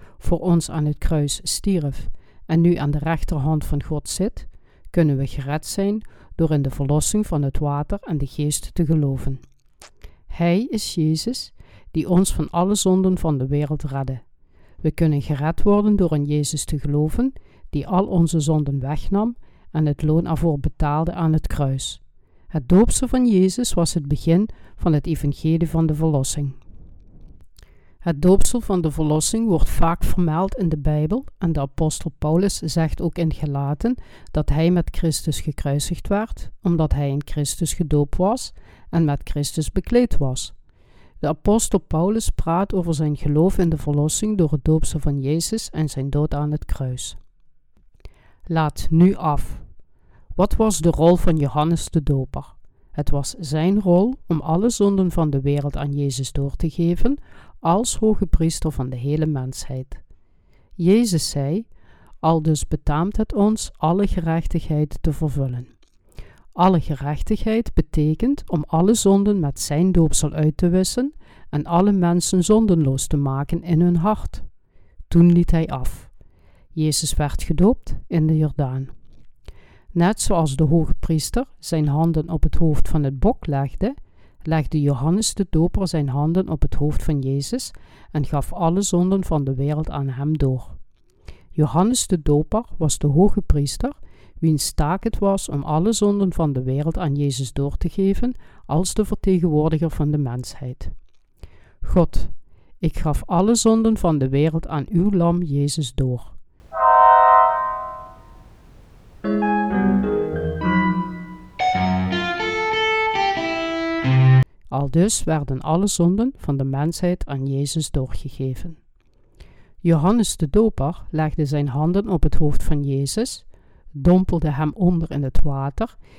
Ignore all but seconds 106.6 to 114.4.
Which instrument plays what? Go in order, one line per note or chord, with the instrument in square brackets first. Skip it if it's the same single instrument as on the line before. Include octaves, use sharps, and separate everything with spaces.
[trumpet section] C5 D#5 E5 F#5 A#5
[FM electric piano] G#3 E4 C#5
[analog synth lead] G#5
[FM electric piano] C2 G3 B3 [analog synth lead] F#3
[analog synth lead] D#3 [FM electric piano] G#4
[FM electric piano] E2 G6
[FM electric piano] F3 F#3 D#4 [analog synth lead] B5
[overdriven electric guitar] F#5
F#2
F4
A4
A4
G4
E4
C3